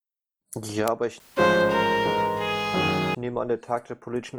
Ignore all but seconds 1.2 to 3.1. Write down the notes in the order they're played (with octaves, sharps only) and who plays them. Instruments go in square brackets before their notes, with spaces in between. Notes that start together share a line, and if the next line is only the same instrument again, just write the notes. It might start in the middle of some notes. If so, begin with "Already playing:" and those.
[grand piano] A1 G#2 F3 G#3 C#4 [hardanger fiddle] C5
[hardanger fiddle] A#4
[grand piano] G#2 E3 G#3
[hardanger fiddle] G#4
[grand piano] F#1 F#2 D#3 F#3